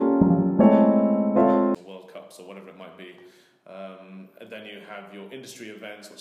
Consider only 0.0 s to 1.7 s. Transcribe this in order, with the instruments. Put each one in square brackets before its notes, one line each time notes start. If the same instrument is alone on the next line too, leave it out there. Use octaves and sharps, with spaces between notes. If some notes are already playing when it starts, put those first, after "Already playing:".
Already playing: [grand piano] G3 A#3 C#4 F4 A4
[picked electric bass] F#3
F3
F#3
[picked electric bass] G#3 [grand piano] A3 C4 E4 A4 C#5
[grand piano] C4 F4 A4 C#5 E5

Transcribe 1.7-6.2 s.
or World Cups or whatever it might be. Um, and then you have your industry events, what's